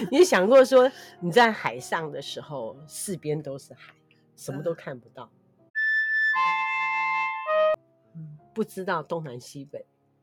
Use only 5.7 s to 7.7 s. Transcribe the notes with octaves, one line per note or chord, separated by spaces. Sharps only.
A6
A5 C6
D#5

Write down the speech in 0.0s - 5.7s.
你想过说你在海上的时候，四边都是海，什么都看不到，